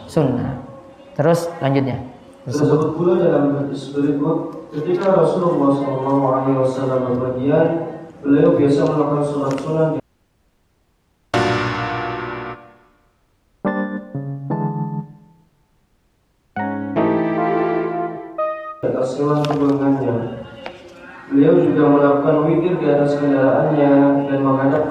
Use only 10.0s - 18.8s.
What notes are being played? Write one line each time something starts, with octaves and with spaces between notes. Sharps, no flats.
B1 G2 A#2 D4 F#4 F5
G3 A#3 D4 C5 A6
C#3
D3 E3 G#3 A5
G#2 C#4 F#5 A#5
E3 A3 D#4 E4 G4 A4
F4
D#5